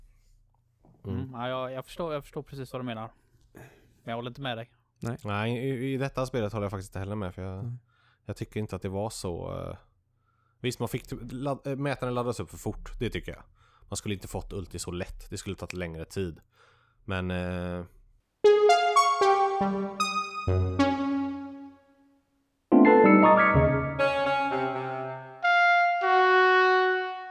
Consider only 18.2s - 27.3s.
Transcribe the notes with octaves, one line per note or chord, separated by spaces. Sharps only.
G#4
F5
C#6
G4
G3
D#6
F#2
C#4
A3 B3 C4 D4 F4
A4 B4 A5 A6 C7
G3 D#4 E6 C#7
D#5 A#5 C#6 D#6 A6
D6 F6 G#6 B6 C#7
D#2 C#3 D#5
C#4
C#4
C3
C3
F5
F#4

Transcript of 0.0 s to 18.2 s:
Mm. Mm. Ja, jag, jag, förstår, jag förstår precis vad du menar. Men jag håller inte med dig. Nej, i, i detta spelet håller jag faktiskt inte heller med för jag, Mm. jag tycker inte att det var så... eh, Visst, man fick... typ- Ladd, äh, mätaren laddas upp för fort, det tycker jag. Man skulle inte fått ulti så lätt, det skulle tagit längre tid. Men eh,